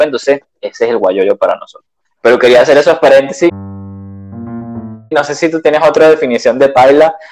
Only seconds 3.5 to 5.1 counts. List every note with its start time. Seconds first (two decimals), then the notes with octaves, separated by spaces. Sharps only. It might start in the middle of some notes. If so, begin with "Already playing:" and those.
Already playing: G2
4.32 A#2
4.47 A#2
4.61 A#2
4.75 A2